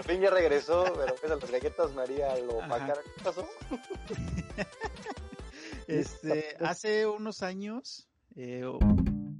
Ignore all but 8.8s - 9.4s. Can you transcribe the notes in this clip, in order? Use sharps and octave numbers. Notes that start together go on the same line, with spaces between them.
G#2
F2
C3
D3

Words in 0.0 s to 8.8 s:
fin ya regresó, pero pues a las galletas María lo pacaron. ¿Qué pasó? Este, hace unos años, eh,